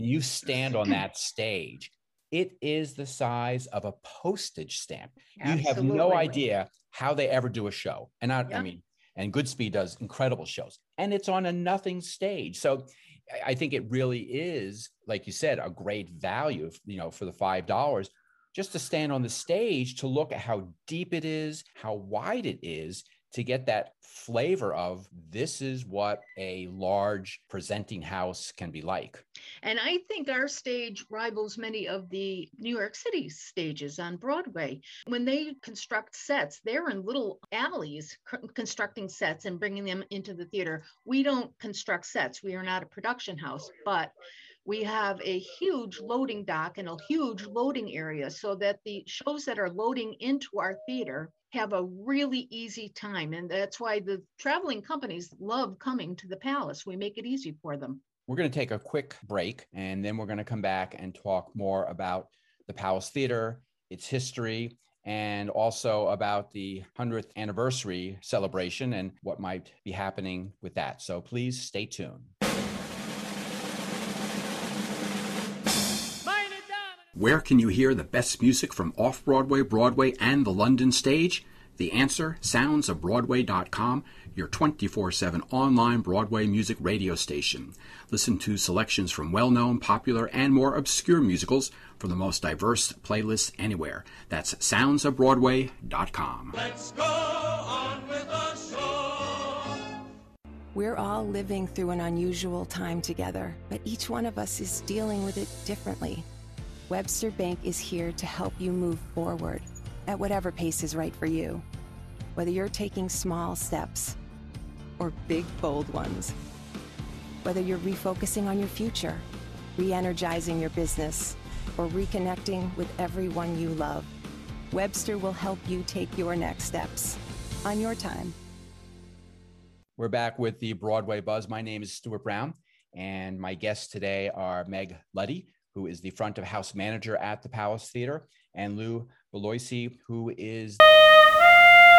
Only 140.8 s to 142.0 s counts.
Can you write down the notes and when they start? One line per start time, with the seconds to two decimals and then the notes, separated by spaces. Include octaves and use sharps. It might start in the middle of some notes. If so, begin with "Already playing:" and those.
Already playing: D#5
141.41 F5